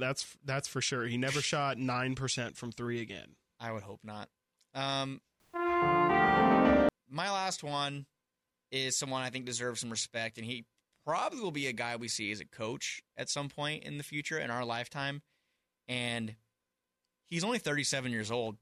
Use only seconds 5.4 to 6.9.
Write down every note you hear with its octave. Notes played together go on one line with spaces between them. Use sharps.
F4
D3 F3
F3 A3 G4
G3 A#3
A3 C4
C4 D#4
A#3 D4